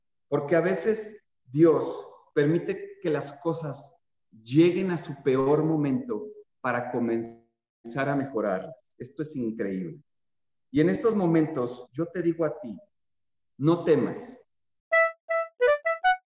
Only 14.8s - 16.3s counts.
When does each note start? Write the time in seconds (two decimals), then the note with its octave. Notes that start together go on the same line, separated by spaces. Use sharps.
14.93 E5
15.30 E5
15.61 B4
15.67 D5
15.86 E5
16.04 F#5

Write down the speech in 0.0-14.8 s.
porque a veces Dios permite que las cosas lleguen a su peor momento para comenzar a mejorar. Esto es increíble. Y en estos momentos yo te digo a ti, no temas,